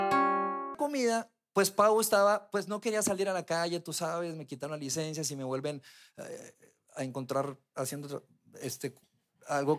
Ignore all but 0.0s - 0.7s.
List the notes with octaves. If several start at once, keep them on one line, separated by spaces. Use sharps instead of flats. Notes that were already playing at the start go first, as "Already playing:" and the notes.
Already playing: G3 F4
C#4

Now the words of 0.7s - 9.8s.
comida pues Pau estaba, pues no quería salir a la calle, tú sabes, me quitaron la licencia, si me vuelven eh, a encontrar haciendo este, algo